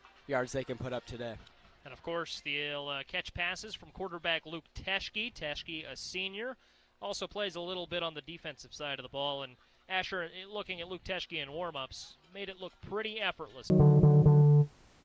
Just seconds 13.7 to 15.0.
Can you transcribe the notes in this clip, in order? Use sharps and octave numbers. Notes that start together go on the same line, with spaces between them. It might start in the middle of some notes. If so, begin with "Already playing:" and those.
Already playing: D#3 F#3
D3
D3
D3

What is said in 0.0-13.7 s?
yards they can put up today. And of course, they'll uh, catch passes from quarterback Luke Teschke. Teschke, a senior, also plays a little bit on the defensive side of the ball. And Asher, eh, looking at Luke Teschke in warm-ups, made it look pretty effortless.